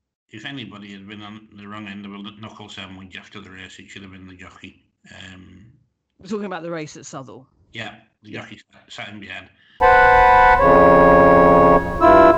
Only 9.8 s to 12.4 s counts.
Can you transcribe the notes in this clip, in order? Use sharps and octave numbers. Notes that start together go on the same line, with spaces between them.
B4 C5 F#5 A5 B5
F2 C#3 C#5
G2 E4 F4 E6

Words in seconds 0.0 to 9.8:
if anybody had been on the wrong end of a knuckle sandwich after the race, it should have been the jockey. Um, we're talking about the race at Southwell yeah, the jockey sat- sat in behind.